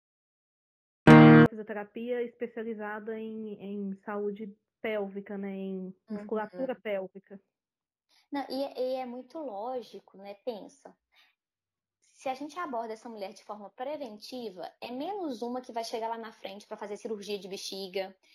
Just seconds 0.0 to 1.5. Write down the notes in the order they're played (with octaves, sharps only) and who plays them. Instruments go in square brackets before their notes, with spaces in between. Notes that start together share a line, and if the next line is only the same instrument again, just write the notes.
[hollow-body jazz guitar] A#2 A#3 [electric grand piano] D#3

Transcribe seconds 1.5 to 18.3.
fisioterapia especializado em, em saúde pélvica, né, em musculatura uhum. pélvica? Não, e, e, é muito lógico, né? Pensa. Se a gente aborda essa mulher de forma preventiva, é menos uma que vai chegar lá na frente para fazer cirurgia de bexiga,